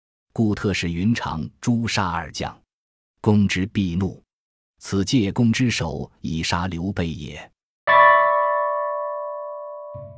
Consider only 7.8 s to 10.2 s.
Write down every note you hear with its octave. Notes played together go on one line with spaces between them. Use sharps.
D5 E5 B5 C#6 A6